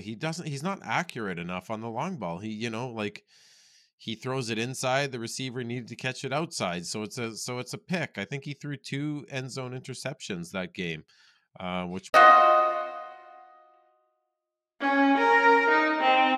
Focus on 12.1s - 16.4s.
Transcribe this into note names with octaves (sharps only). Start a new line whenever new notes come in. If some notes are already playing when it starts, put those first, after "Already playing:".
F4 F#4 D#5
C#4
A#4
D#4
C4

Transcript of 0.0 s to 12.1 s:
He doesn't. He's not accurate enough on the long ball. He, you know, like he throws it inside. The receiver needed to catch it outside, so it's a so it's a pick. I think he threw two end zone interceptions that game, uh, which